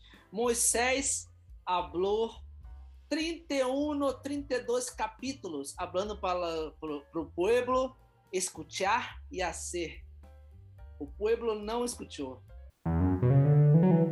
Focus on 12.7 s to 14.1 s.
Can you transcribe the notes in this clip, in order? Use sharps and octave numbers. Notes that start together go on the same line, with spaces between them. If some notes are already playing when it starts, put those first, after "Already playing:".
E2
F#2
B2
C#3
D3
E3
F#3
E3